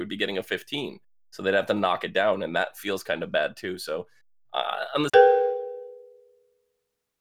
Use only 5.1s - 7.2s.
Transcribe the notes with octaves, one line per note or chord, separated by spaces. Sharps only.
G#4 A#4 B4 G5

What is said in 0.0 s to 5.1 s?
would be getting a 15. So they'd have to knock it down. And that feels kind of bad too. So, uh, on the